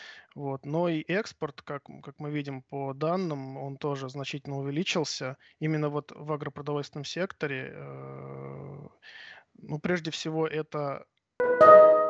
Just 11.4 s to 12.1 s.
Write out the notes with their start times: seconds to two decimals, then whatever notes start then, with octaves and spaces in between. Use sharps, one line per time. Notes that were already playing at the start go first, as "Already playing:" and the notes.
Already playing: B4
11.61 D#5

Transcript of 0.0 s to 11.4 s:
Вот, но и экспорт, как, как мы видим по данным, он тоже значительно увеличился. Именно вот в агропродовольственном секторе, э, ну, прежде всего, это э,